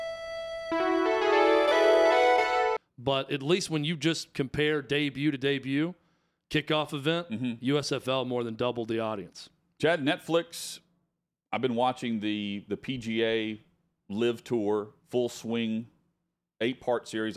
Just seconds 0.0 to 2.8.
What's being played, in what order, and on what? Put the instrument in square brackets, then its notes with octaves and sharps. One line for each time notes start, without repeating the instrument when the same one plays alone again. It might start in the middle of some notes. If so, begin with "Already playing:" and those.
Already playing: [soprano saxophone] E5
[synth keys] E4
F#4
A4
G#4
[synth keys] A4 [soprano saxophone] D5
[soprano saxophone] D5
[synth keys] B4 [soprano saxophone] E5
[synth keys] A4
[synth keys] B4 [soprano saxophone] F#5
[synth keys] A4 [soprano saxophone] F#5
[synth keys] B4
A4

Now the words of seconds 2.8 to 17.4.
But at least when you just compare debut to debut, kickoff event, Mm-hmm. USFL more than doubled the audience. Chad, Netflix. I've been watching the the PGA Live Tour full swing, eight part series.